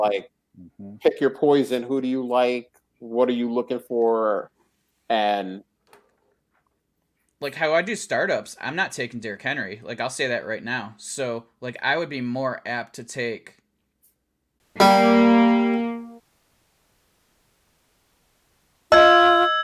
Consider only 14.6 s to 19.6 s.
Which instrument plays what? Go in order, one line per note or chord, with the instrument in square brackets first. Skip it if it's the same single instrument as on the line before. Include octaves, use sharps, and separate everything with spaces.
[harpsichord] G3 [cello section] A#3
[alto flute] F4 [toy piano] D#5 [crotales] E6 G#6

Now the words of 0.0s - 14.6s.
like Mhm. pick your poison. Who do you like? What are you looking for? And like how I do startups, I'm not taking Derrick Henry. Like I'll say that right now. So like I would be more apt to take